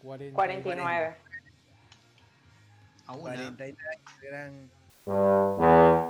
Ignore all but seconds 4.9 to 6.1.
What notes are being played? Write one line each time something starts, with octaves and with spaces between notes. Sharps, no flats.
G2
E2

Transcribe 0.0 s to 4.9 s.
49. A una. 49 años, gran